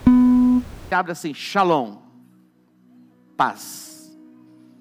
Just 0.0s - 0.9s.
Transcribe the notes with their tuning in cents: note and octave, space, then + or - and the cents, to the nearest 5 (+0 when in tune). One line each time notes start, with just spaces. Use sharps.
B3 +15